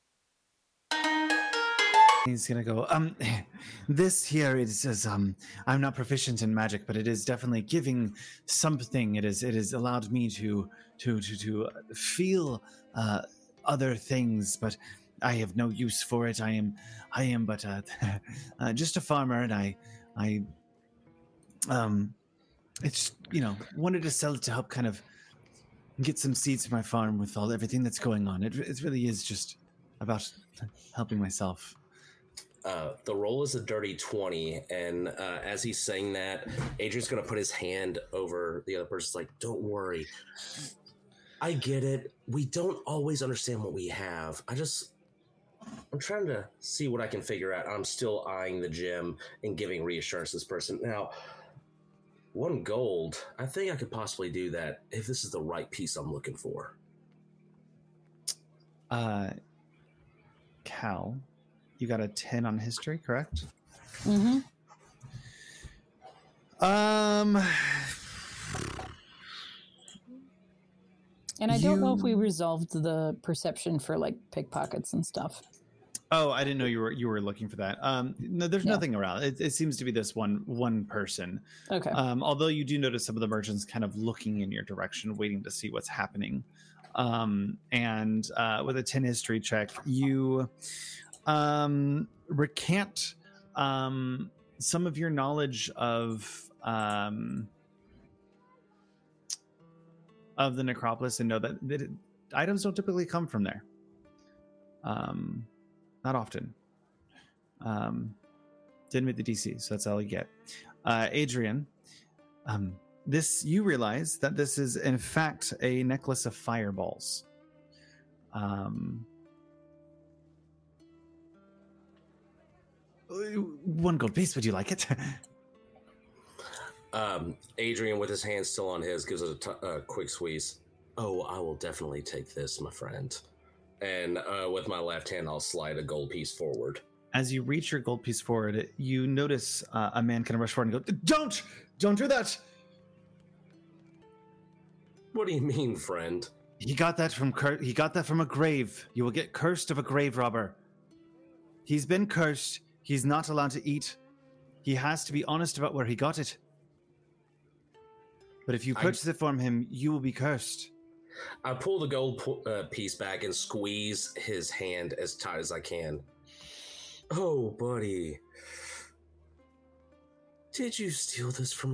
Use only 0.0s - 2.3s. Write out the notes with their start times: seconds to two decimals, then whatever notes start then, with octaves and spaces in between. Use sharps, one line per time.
0.91 D#4
1.04 D#4
1.30 G#5
1.53 A#4
1.79 G#4
1.94 A5
2.09 C#6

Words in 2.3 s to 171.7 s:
he's gonna go. Um, this here it says. Um, I'm not proficient in magic, but it is definitely giving something. It is. It has allowed me to to to to feel uh, other things, but I have no use for it. I am. I am but uh, uh, just a farmer, and I. I. Um, it's you know wanted to sell it to help kind of get some seeds for my farm with all everything that's going on. It it really is just about helping myself. Uh, the roll is a dirty 20 and uh, as he's saying that adrian's going to put his hand over the other person's like don't worry i get it we don't always understand what we have i just i'm trying to see what i can figure out i'm still eyeing the gem and giving reassurance to this person now one gold i think i could possibly do that if this is the right piece i'm looking for Uh, Cal, you got a ten on history, correct? Mm-hmm. Um, And I don't know if we resolved the perception for like pickpockets and stuff. Oh, I didn't know you were you were looking for that. Um, no, there's Yeah. nothing around. It, it seems to be this one one person. Okay. Um, although you do notice some of the merchants kind of looking in your direction, waiting to see what's happening. Um, and uh, with a 10 history check, you um, recant um, some of your knowledge of um, of the necropolis and know that, that it, items don't typically come from there. Um, not often. Um, didn't meet the DC, so that's all you get. Uh, Adrian, um, this you realize that this is in fact a necklace of fireballs. Um, one gold piece. Would you like it? Um, Adrian, with his hand still on his, gives it a t- a quick squeeze. Oh, I will definitely take this, my friend. And uh, with my left hand, I'll slide a gold piece forward. As you reach your gold piece forward, you notice uh, a man kind of rush forward and go, "Don't, don't do that." What do you mean, friend? He got that from cur- he got that from a grave. You will get cursed of a grave robber. He's been cursed. He's not allowed to eat. He has to be honest about where he got it. But if you I- purchase it from him, you will be cursed. I pull the gold pu- uh, piece back and squeeze his hand as tight as I can. Oh, buddy. Did you steal this from